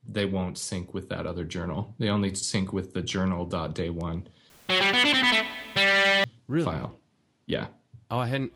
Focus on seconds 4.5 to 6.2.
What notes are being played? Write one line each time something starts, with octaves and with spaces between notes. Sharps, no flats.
F#3
G3
B3
D4
C4
B3
A3
G3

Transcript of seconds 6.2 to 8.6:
Really? file. Yeah. Oh, I hadn't.